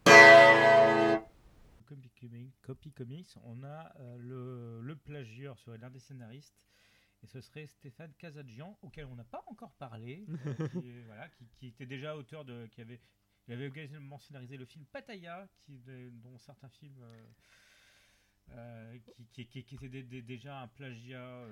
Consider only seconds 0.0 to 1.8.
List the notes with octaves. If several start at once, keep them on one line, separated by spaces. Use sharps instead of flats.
A2 C#3 B3